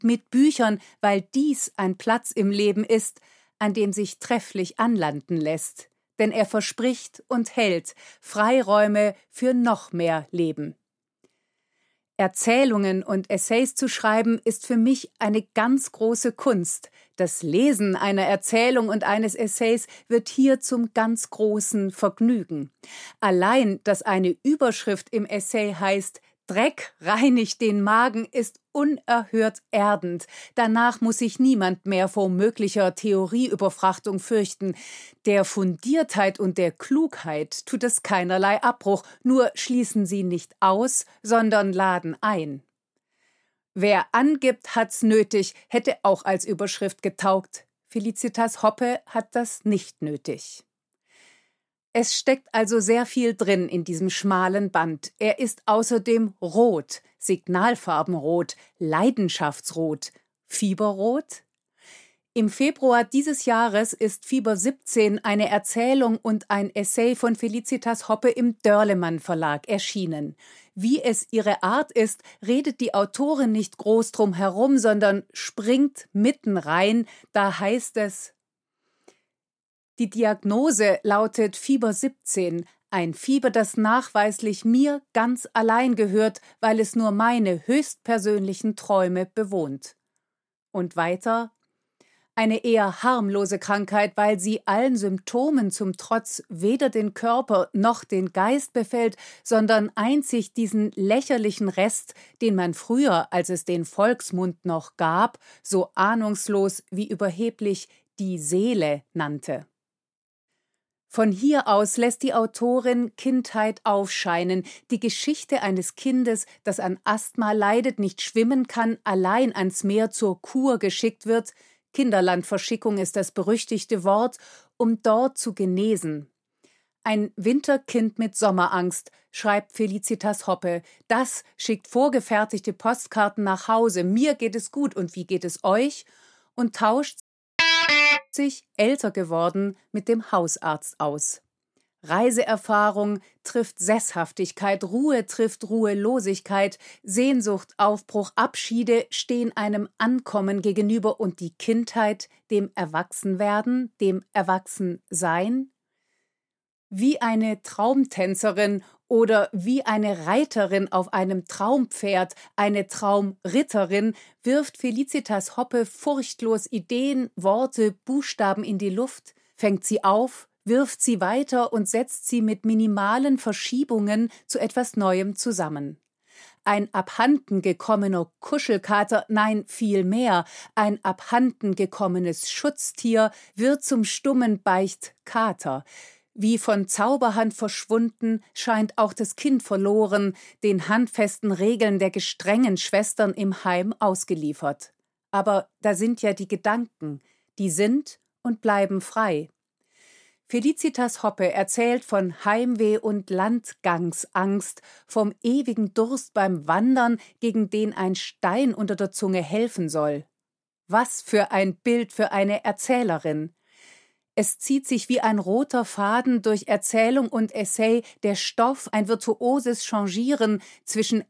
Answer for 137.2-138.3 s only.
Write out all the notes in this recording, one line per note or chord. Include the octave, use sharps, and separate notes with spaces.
E4
D4